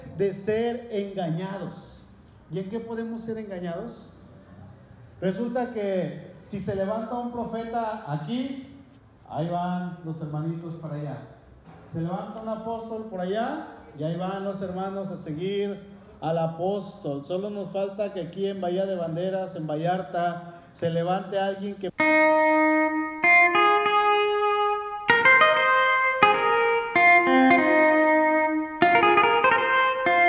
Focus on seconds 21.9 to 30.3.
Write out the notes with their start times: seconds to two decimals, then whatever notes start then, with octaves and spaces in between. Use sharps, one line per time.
22.00 D#4
23.24 F4
23.55 G#4
23.86 G#4
25.10 A#4
25.25 C5
25.41 D#5
25.57 C5
26.23 G#4
26.34 A#4
26.96 F4
27.27 C4
27.50 F4
27.58 D#4
28.82 F4
28.95 A#4
29.03 G#4
29.17 G#4
29.23 A#4
29.44 C5
29.51 A#4
29.58 C5
30.06 F4